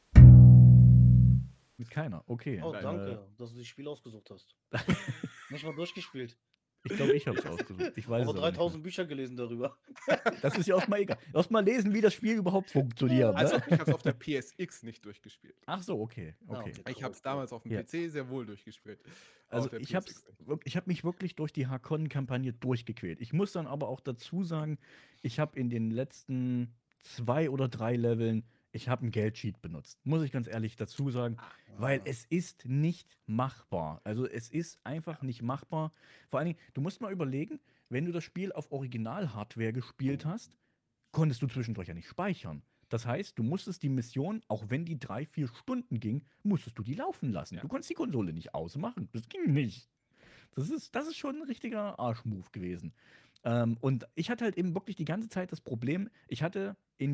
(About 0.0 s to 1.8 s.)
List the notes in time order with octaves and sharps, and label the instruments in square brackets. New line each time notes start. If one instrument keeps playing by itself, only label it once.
[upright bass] B1 E2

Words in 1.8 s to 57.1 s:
Mit keiner, okay. Oh, Nein, danke, dass du das Spiel ausgesucht hast. Nicht mal durchgespielt. Ich glaube, ich habe es ausgesucht. Ich weiß Aber es aber nicht 3000 Bücher gelesen darüber. Das ist ja erstmal egal. Erstmal lesen, wie das Spiel überhaupt funktioniert. Also Ne? ich habe es auf der PSX nicht durchgespielt. Ach so, okay. Ah, okay. okay. Ich habe es damals auf dem Ja. PC sehr wohl durchgespielt. Also ich habe hab mich wirklich durch die Hakon-Kampagne durchgequält. Ich muss dann aber auch dazu sagen, ich habe in den letzten zwei oder drei Leveln, ich habe einen Geldsheet benutzt. Muss ich ganz ehrlich dazu sagen, weil es ist nicht machbar. Also es ist einfach nicht machbar. Vor allen Dingen, du musst mal überlegen, wenn du das Spiel auf Original-Hardware gespielt hast, konntest du zwischendurch ja nicht speichern. Das heißt, du musstest die Mission, auch wenn die drei, vier Stunden ging, musstest du die laufen lassen. Ja. Du konntest die Konsole nicht ausmachen. Das ging nicht. Das ist, das ist schon ein richtiger Arschmove gewesen. Ähm, und ich hatte halt eben wirklich die ganze Zeit das Problem, ich hatte in